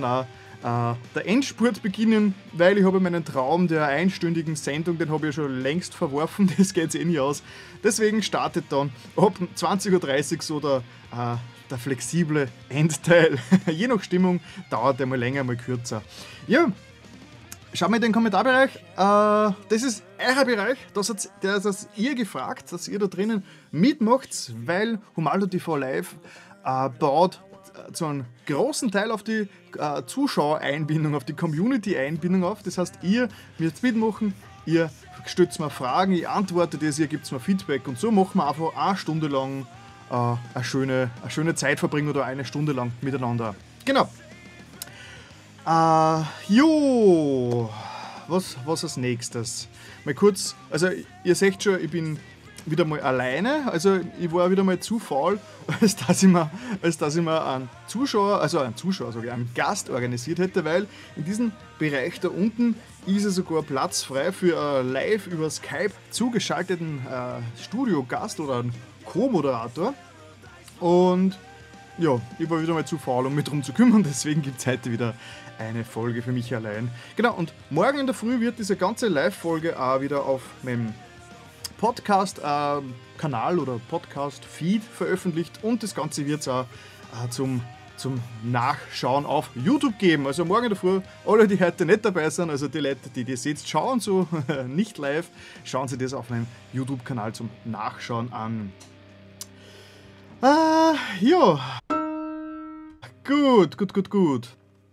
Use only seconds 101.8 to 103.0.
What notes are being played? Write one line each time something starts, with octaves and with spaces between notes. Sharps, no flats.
D#4 E6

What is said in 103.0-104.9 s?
gut, gut, gut, gut.